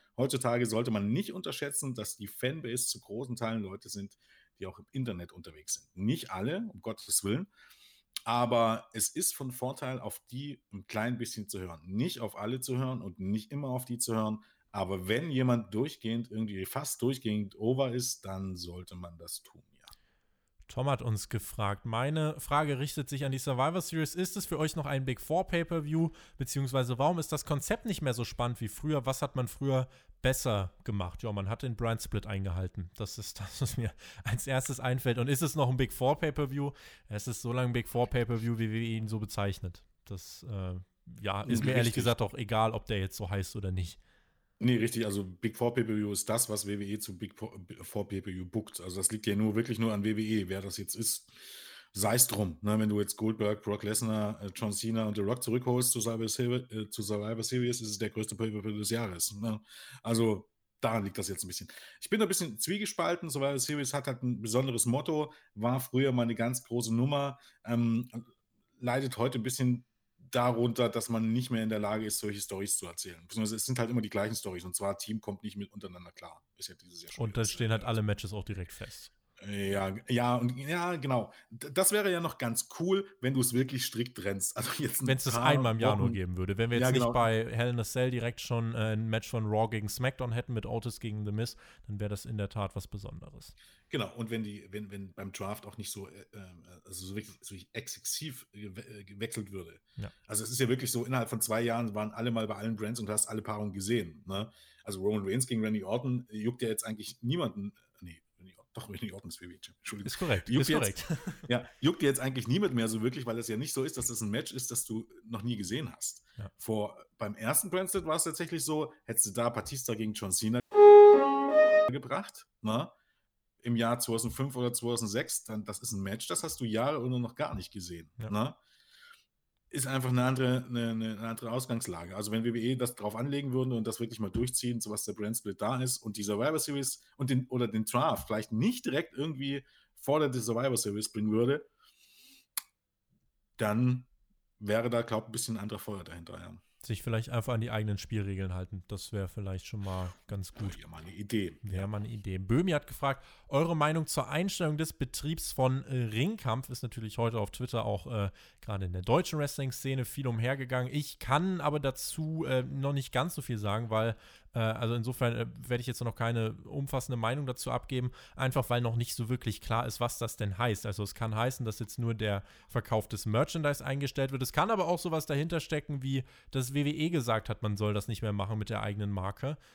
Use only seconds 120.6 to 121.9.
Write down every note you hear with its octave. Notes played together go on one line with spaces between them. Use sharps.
G#4
C#4
D#5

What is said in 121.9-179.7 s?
gebracht, ne? im Jahr 2005 oder 2006, dann das ist ein Match, das hast du Jahre oder noch gar nicht gesehen. Ja. Ne? ist einfach eine andere, eine, eine, andere Ausgangslage. Also wenn WWE das drauf anlegen würde und das wirklich mal durchziehen, so was der Brand Split da ist und die Survivor Series und den, oder den Draft vielleicht nicht direkt irgendwie vor der Survivor Series bringen würde, dann wäre da, glaube ich, ein bisschen anderer Feuer dahinter. Ja. Sich vielleicht einfach an die eigenen Spielregeln halten. Das wäre vielleicht schon mal ganz gut. Wäre mal eine Idee. Wäre mal eine Idee. Böhmi hat gefragt, eure Meinung zur Einstellung des Betriebs von äh, Ringkampf ist natürlich heute auf Twitter auch äh, gerade in der deutschen Wrestling-Szene viel umhergegangen. Ich kann aber dazu äh, noch nicht ganz so viel sagen, weil äh, also insofern äh, werde ich jetzt noch keine umfassende Meinung dazu abgeben, einfach weil noch nicht so wirklich klar ist, was das denn heißt. Also es kann heißen, dass jetzt nur der Verkauf des Merchandise eingestellt wird. Es kann aber auch sowas dahinter stecken, wie das WWE gesagt hat, man soll das nicht mehr machen mit der eigenen Marke.